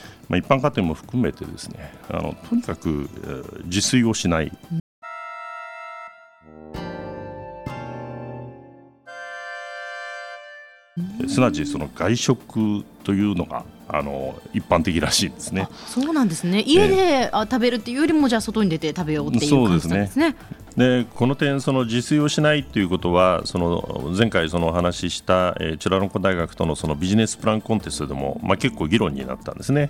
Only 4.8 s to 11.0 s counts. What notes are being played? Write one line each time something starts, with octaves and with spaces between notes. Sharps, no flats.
E5 F5 A#5 E6
D#2
G1 G#2 F3 D4 G4 D5 A5 B5
D#2 B2 C#4 F4 C5
C5 D5 F5 G6